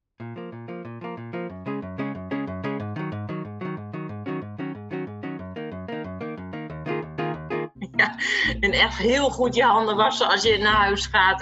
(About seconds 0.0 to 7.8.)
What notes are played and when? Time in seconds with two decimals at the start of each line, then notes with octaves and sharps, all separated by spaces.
0.20 A#2
0.36 F3 A#3
0.52 A#2
0.68 F3 A#3
0.85 A#2
1.01 F3 A#3
1.17 A#2
1.33 F3 A#3
1.50 F#2
1.66 C#3 G#3 C#4 G#4
1.82 F#2
1.98 C#3 G#3 C#4 G#4
2.15 F#2
2.31 C#3 G#3 C#4 G#4
2.47 F#2
2.64 C#3 G#3 C#4 G#4
2.80 G#2
2.96 D#3 F#3
3.12 G#2
3.29 D#3 F#3
3.45 G#2
3.61 D#3 F#3
3.77 G#2
3.93 D#3 F#3
4.09 G#2
4.26 D#3 F#3 C#4 F#4
4.42 G#2
4.58 D#3 F#3 C#4 F#4
4.75 G#2
4.91 D#3 F#3 C#4 F#4
5.07 G#2
5.23 D#3 F#3 C#4 F#4
5.39 F#2
5.56 D#3 A#3
5.72 F#2
5.88 D#3 A#3
6.04 F#2
6.21 D#3 A#3
6.37 F#2
6.53 D#3 A#3
6.70 D#2
6.86 D#3 A#3 F4 G#4
7.02 D#2
7.18 D#3 A#3 F4 G#4
7.34 D#2
7.50 D#3 A#3 F4 G#4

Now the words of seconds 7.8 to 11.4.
Ja. En echt heel goed je handen wassen als je naar huis gaat.